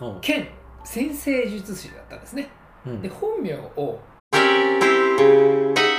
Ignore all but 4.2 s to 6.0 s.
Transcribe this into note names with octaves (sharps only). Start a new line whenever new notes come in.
C4 C#4 G4 A#4 D5 E5
C4 E4 G4 C5
C#3
D#4 D#5 E5 F#5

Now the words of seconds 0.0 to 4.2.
兼先生術師だったんですねうん。で本名を